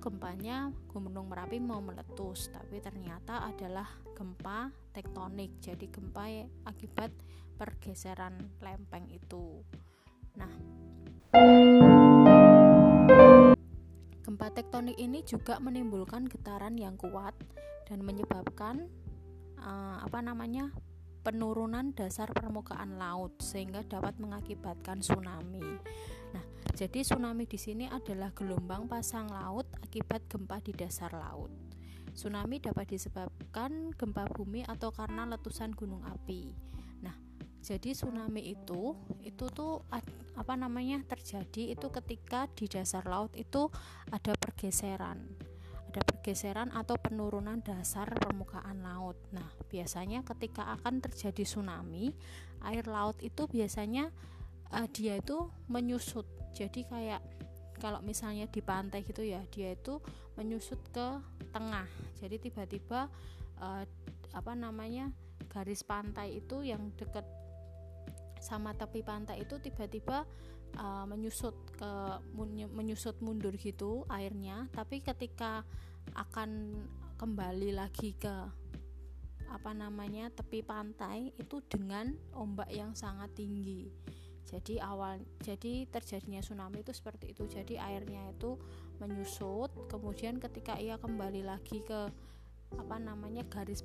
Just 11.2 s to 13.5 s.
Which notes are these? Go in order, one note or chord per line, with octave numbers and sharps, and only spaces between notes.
B3 F5
D3
G3 D#5
D#2
C5
B3 D5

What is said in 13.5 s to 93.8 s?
gempa tektonik ini juga menimbulkan getaran yang kuat dan menyebabkan uh, apa namanya penurunan dasar permukaan laut sehingga dapat mengakibatkan tsunami. Nah, jadi tsunami di sini adalah gelombang pasang laut akibat gempa di dasar laut. Tsunami dapat disebabkan gempa bumi atau karena letusan gunung api. Nah, jadi tsunami itu itu tuh apa namanya terjadi itu ketika di dasar laut itu ada pergeseran. Ada pergeseran atau penurunan dasar permukaan laut. Nah, biasanya ketika akan terjadi tsunami, air laut itu biasanya uh, dia itu menyusut. Jadi kayak kalau misalnya di pantai gitu ya dia itu menyusut ke tengah jadi tiba-tiba uh, apa namanya garis pantai itu yang dekat sama tepi pantai itu tiba-tiba uh, menyusut ke menyusut mundur gitu airnya tapi ketika akan kembali lagi ke apa namanya tepi pantai itu dengan ombak yang sangat tinggi. Jadi awal jadi terjadinya tsunami itu seperti itu. Jadi airnya itu menyusut kemudian ketika ia kembali lagi ke apa namanya garis